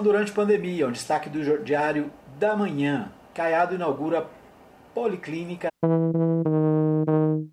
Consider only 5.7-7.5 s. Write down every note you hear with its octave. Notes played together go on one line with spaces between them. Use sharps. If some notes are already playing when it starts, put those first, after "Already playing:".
E3
E3
D#3
D#3